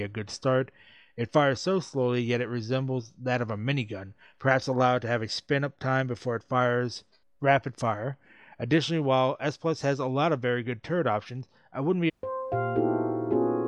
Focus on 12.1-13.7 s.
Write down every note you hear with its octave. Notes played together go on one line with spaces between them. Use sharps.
C5
A#2 G4 F5
B3 D#4 E4 F#4 G4 A4
B3 C#4 F4 F#4 G#4